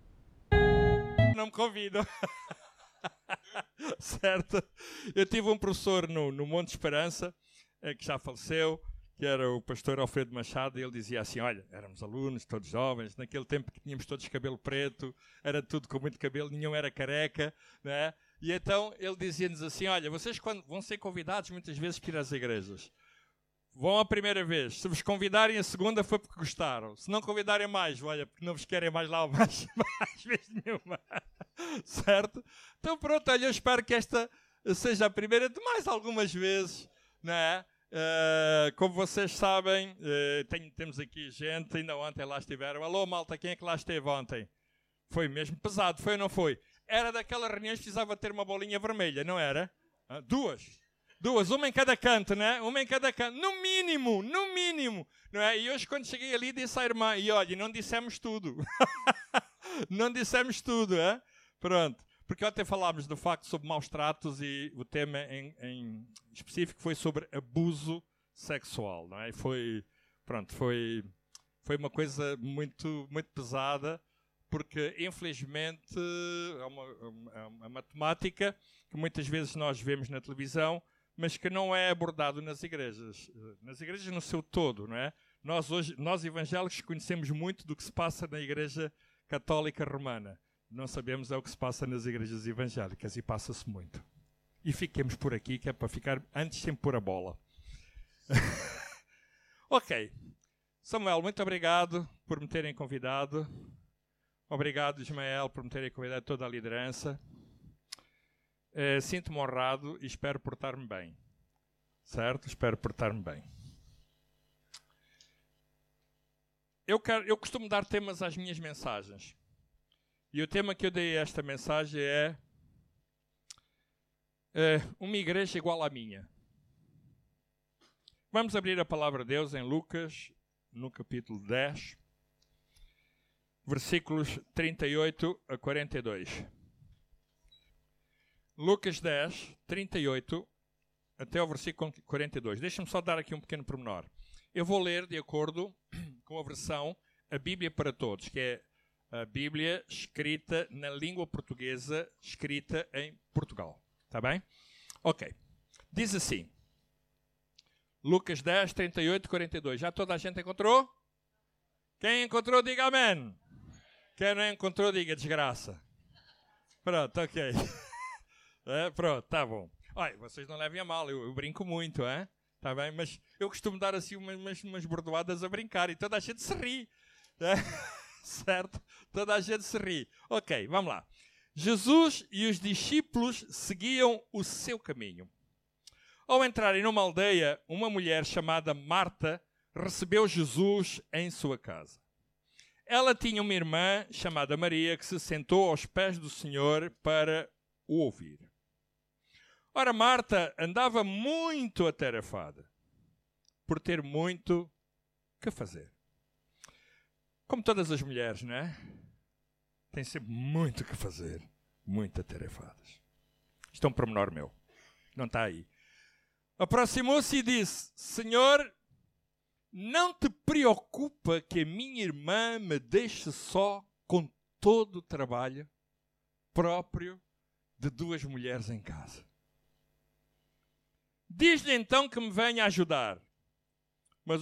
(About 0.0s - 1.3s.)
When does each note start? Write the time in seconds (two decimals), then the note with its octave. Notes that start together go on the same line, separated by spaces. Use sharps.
0.52 D#1 A#1 C3 G#4
1.18 A2 B3 E5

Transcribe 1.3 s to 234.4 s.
não me convidam. certo? Eu tive um professor no, no Monte Esperança, é, que já faleceu, que era o pastor Alfredo Machado, e ele dizia assim: Olha, éramos alunos, todos jovens, naquele tempo que tínhamos todos cabelo preto, era tudo com muito cabelo, nenhum era careca, né? E então ele dizia-nos assim: Olha, vocês quando vão ser convidados muitas vezes para ir às igrejas. Vão a primeira vez. Se vos convidarem a segunda foi porque gostaram. Se não convidarem mais, olha, porque não vos querem mais lá mais, mais vezes nenhuma. certo? Então pronto, olha, eu espero que esta seja a primeira de mais algumas vezes, não é? Uh, como vocês sabem, uh, tem, temos aqui gente, ainda ontem lá estiveram. Alô, malta, quem é que lá esteve ontem? Foi mesmo pesado, foi ou não foi? Era daquelas reuniões que precisava ter uma bolinha vermelha, não era? Uh, duas. Duas, uma em cada canto, né? Uma em cada canto. No mínimo, no mínimo. Não é? E hoje, quando cheguei ali, disse à irmã: e olha, não dissemos tudo. não dissemos tudo, é? Pronto. Porque ontem falámos do facto sobre maus tratos e o tema em, em específico foi sobre abuso sexual, não é? Foi, pronto, foi, foi uma coisa muito, muito pesada, porque infelizmente é uma, é uma matemática que muitas vezes nós vemos na televisão, mas que não é abordado nas igrejas, nas igrejas no seu todo, não é? Nós hoje, nós evangélicos conhecemos muito do que se passa na igreja católica romana não sabemos é o que se passa nas igrejas evangélicas e passa-se muito. E fiquemos por aqui, que é para ficar antes sem pôr a bola. ok. Samuel, muito obrigado por me terem convidado. Obrigado, Ismael, por me terem convidado toda a liderança. Uh, Sinto-me honrado e espero portar-me bem. Certo? Espero portar-me bem. Eu, quero, eu costumo dar temas às minhas mensagens. E o tema que eu dei a esta mensagem é, é uma igreja igual à minha. Vamos abrir a palavra de Deus em Lucas, no capítulo 10, versículos 38 a 42. Lucas 10, 38 até o versículo 42. Deixa-me só dar aqui um pequeno pormenor. Eu vou ler de acordo com a versão A Bíblia para Todos, que é a Bíblia escrita na língua portuguesa, escrita em Portugal. Está bem? Ok. Diz assim. Lucas 10, 38 e 42. Já toda a gente encontrou? Quem encontrou, diga amém. Quem não encontrou, diga desgraça. Pronto, ok. é, pronto, tá bom. Olha, vocês não levem a mal, eu, eu brinco muito, é? Tá bem? Mas eu costumo dar assim umas, umas, bordoadas a brincar e toda a gente se ri. É? certo? Toda a gente se ri. Ok, vamos lá. Jesus e os discípulos seguiam o seu caminho. Ao entrarem numa aldeia, uma mulher chamada Marta recebeu Jesus em sua casa. Ela tinha uma irmã chamada Maria que se sentou aos pés do Senhor para o ouvir. Ora, Marta andava muito atarefada por ter muito que fazer. Como todas as mulheres, não é? Tem sempre muito o que fazer, muito atarefadas. Isto é um pormenor meu. Não está aí. Aproximou-se e disse: Senhor, não te preocupa que a minha irmã me deixe só com todo o trabalho? próprio de duas mulheres em casa. Diz-lhe então que me venha ajudar. Mas